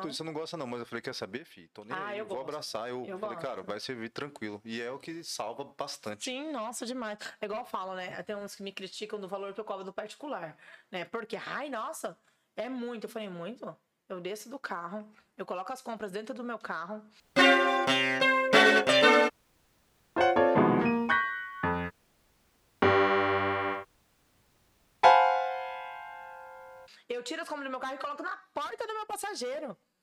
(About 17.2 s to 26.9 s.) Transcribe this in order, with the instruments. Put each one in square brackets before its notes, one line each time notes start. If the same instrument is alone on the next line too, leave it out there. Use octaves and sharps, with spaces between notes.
[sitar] C4 F4 G4
C3
C5
G#3 C#4 F#4
C3 D5
A#3 D4 A4
[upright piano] F4 C5 C#5 F#5
C4 F4 A4 C#5 D5
C2 B2 D#3 F3 G#3 B3
A#3 D#7
C#6 F#6 G6 A#6 B6
F2
[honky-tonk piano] G2
[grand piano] C5 F5 F#5 G#5 A5 B5